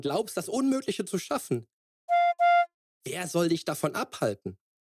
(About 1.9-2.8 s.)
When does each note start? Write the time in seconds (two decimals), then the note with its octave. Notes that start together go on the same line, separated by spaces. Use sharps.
2.10 F5
2.40 F5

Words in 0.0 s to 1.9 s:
glaubst, das Unmögliche zu schaffen,